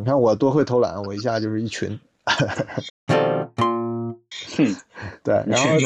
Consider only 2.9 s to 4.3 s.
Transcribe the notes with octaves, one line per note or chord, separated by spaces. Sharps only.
B2 D#3 F3 G3 C4 A4
A#2 C6